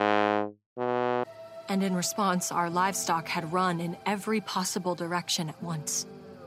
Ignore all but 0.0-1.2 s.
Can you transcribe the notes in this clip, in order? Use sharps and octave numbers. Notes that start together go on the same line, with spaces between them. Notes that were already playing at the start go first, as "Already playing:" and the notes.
Already playing: G#2
B2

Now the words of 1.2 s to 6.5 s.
And in response, our livestock had run in every possible direction at once.